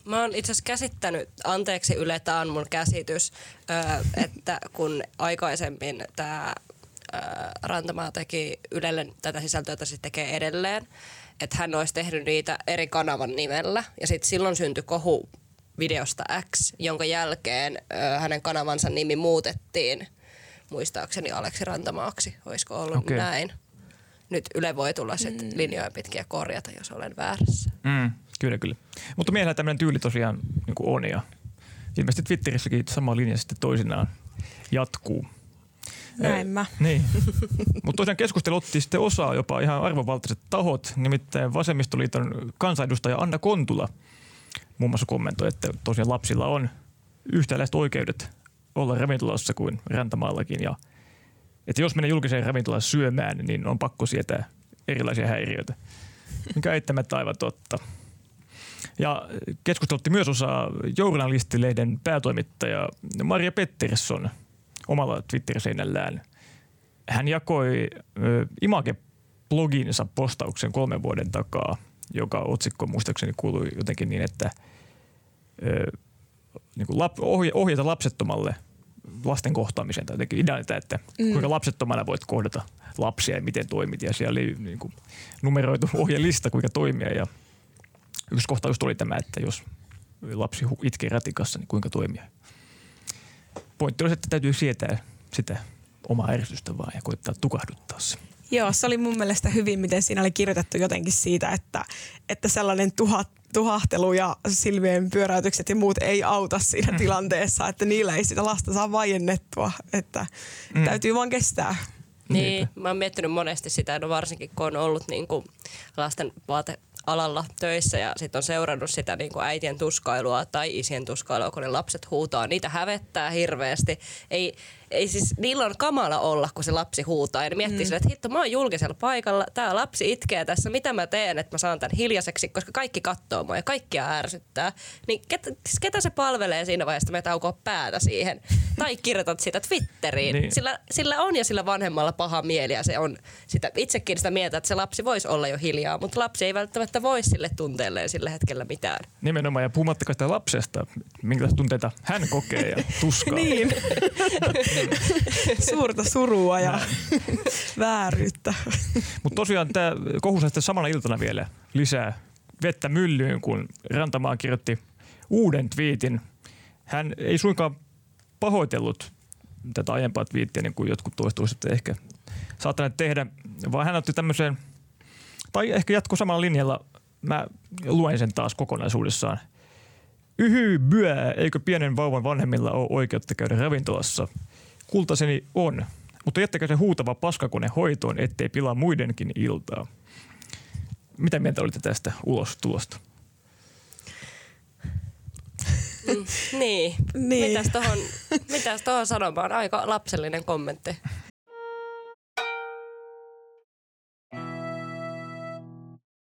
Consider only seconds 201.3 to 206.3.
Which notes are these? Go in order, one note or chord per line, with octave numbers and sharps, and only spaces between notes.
A#4
A#4 G5 D#6 F#6
B2 E3 E5